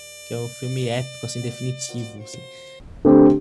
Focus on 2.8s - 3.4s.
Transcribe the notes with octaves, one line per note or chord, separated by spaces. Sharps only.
D3 A3 C4 G4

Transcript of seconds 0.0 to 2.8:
que é um filme épico, assim, definitivo, assim.